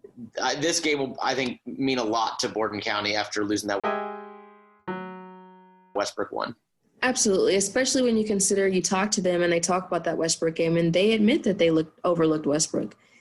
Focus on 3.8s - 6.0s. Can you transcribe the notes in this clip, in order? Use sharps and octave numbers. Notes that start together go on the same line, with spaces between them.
G#3 G4 D#5 E5 G5 G#5
F#3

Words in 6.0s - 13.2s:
Westbrook one. Absolutely, especially when you consider you talk to them and they talk about that Westbrook game and they admit that they looked overlooked Westbrook.